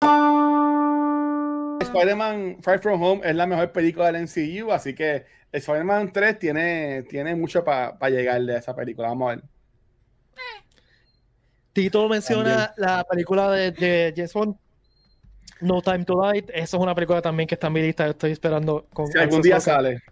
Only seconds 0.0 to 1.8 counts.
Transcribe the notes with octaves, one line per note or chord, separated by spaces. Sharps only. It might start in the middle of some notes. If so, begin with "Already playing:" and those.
D4 D6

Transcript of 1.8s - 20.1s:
Spider-Man Far From Home es la mejor película del MCU, así que Spider-Man 3 tiene, tiene mucho para llegarle a esa película. Vamos a ver. Tito menciona la película de, de James Bond, No Time to Die. Esa es una película también que está en mi lista. Estoy esperando con Si algún día sale.